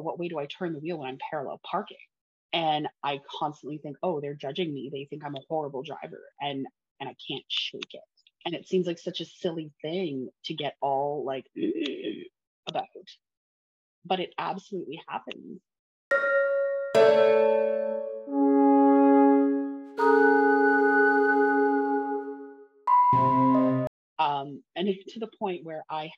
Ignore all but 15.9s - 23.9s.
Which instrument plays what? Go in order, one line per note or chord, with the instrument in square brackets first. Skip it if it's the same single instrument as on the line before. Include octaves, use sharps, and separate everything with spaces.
[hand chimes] C#5 F6 A#6
[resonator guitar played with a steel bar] A3 [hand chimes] C#5 D5
[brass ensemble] C#4 G#4
[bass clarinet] C#4 [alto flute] G#4 [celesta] A4 A#5 D#6 [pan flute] F#6
[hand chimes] B5 C6
[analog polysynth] C3
[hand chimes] D#5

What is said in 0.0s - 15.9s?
what way do I turn the wheel when I'm parallel parking? And I constantly think, oh, they're judging me. They think I'm a horrible driver. And and I can't shake it. And it seems like such a silly thing to get all like about. But it absolutely happens.